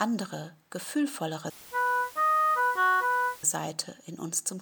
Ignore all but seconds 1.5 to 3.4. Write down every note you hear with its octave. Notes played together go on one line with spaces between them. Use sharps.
B4
D#5
B4
F#4
B4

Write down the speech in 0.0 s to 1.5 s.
andere, gefühlvollere